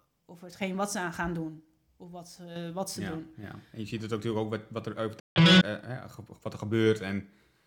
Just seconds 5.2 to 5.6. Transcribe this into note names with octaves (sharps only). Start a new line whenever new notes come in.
E3
F#3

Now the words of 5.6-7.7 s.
eh, wat er gebeurt. En